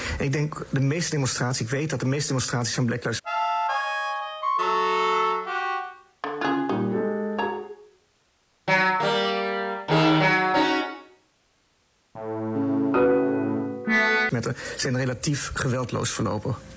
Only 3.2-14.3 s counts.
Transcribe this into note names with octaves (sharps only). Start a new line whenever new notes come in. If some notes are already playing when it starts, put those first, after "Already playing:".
E5 F5 A5
C#5 D#5 G#5
D#5
C6 C#6
F#3 A4 E5
F#4 G4
D3
C#3 F4 G#4 F#6 G#6
A#2 G3 D#4
G#3 G4 A4
F#4 G#4 C#5 A#5
F#3
G3 A#3
D#2 D#3 G#4
F#3
C#4 D#4 F#4
A2
C#3
F#4 B4 D#6
A3 B3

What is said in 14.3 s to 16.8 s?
Matter zijn relatief geweldloos verlopen.